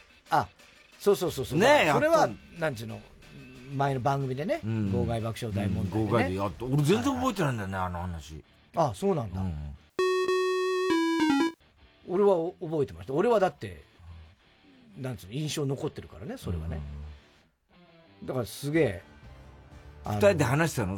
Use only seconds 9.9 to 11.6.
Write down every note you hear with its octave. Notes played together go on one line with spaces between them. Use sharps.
F#4
F#4
E4
D#4
C#4
E4